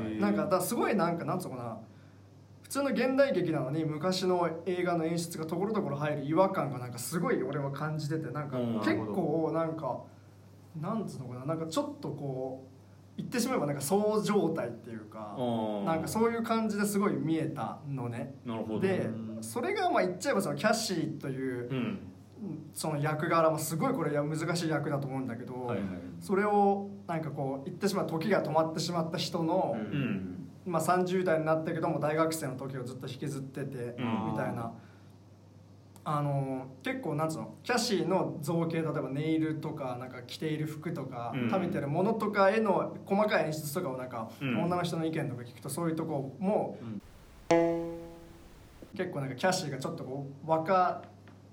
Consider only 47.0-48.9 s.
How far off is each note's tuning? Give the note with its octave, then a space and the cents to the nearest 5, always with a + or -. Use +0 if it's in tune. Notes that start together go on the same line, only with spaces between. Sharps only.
E3 +30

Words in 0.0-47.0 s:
へーなんかだすごいなんかなんつうのかな。普通の現代劇なのに昔の映画の演出がところどころ入る違和感がなんかすごい俺は感じててなんかうん。結構なんかなんつうのかななんかちょっとこう言ってしまえばなんかそう状態っていうかうん。なんかそういう感じですごい見えたのね。なるほど。でうんそれがまあ言っちゃえばそのキャッシーといううん。その役柄もすごいこれ難しい役だと思うんだけど、はいはい。それをなんかこう言ってしまう時が止まってしまった人の、まあ、30代になったけども大学生の時をずっと引きずってて、うん。みたいな。あの結構なんつうのキャシーの造形例えばネイルとかなんか着ている服とか、うん。食べてるものとかへの細かい演出とかをなんか、うん。女の人の意見とか聞くとそういうとこも、うん。